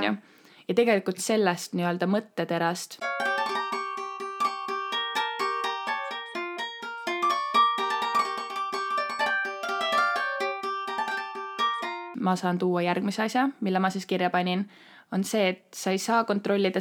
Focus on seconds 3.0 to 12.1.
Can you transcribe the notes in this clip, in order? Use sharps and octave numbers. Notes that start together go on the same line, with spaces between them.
C#5 F5
G5
G4
A5
G4 C#6
A#5
G4 C#6
G4
G4
D6
G4 C#6
G4
A#4
A#4 A5
G4 C#6
G4 A#5
C#5 A5
A#4
F4
A#4 A#5
A#4
F4
D6
D5 C#6
A#4 D6
G4 A#5
A5
A#4 A#5
D6
C#6
G4
C#6
G4
D6
G4 C#6
D6
D5
C#6
D5 A5
G5
G4
F5
G4
E5
D5
F5
C#5 G5
G4
G4
G4 A#5
A5
G4 G5
A5
G4
A#4 D6
F4 A#5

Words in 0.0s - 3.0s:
ju. ja tegelikult sellest nii-öelda mõtteterast